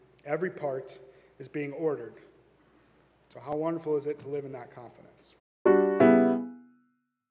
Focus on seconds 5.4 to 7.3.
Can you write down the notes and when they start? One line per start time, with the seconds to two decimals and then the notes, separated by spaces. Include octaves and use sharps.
5.65 G3 D4 F#4
6.00 C#3 G3 B3 E4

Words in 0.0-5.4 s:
Every part is being ordered. So, how wonderful is it to live in that confidence?